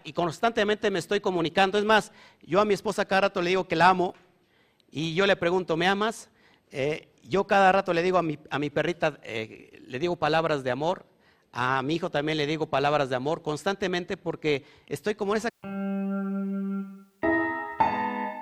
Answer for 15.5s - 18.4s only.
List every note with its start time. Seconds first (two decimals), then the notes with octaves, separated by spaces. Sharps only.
15.64 G3
17.23 E4 G#4 E5 A#5
17.80 G#3 B3 D#4 A5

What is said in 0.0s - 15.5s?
Y constantemente me estoy comunicando. Es más, yo a mi esposa cada rato le digo que la amo. Y yo le pregunto, ¿me amas? Eh, yo cada rato le digo a mi, a mi perrita, eh, le digo palabras de amor. A mi hijo también le digo palabras de amor constantemente porque estoy como en esa